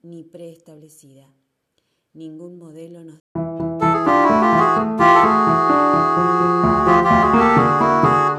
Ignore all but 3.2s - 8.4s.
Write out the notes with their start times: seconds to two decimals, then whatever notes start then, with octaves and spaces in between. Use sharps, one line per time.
3.35 E3
3.60 E3
3.81 E3 A4
3.93 G#4
4.06 D4 F4 G4
4.23 E4 F#4
4.30 A3
4.41 F4 G4
4.52 E3
4.59 F#4 G#4
4.76 A3
4.99 E3 F4 G4
5.14 A4
5.23 A3 F#4 G#4
5.47 E3
5.69 D4
5.93 E3
6.16 F3
6.40 F3
6.63 D2
6.86 F3 F4 G4
7.04 F4 G4
7.10 D2
7.22 F#4 G#4
7.33 A#3
7.39 G4 A4
7.56 D3 F#4 G#4
7.80 A#3 E4 F#4
8.03 D3 F#4 G#4